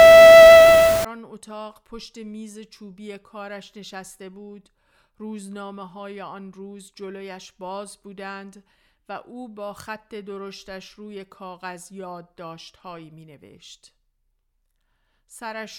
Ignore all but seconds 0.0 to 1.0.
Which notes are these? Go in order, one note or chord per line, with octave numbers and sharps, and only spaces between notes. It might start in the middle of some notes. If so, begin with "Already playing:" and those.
Already playing: E5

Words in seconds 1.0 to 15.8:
آن اتاق پشت میز چوبی کارش نشسته بود روزنامه های آن روز جلویش باز بودند و او با خط درشتش روی کاغذ یادداشت هایی می نوشت. سرش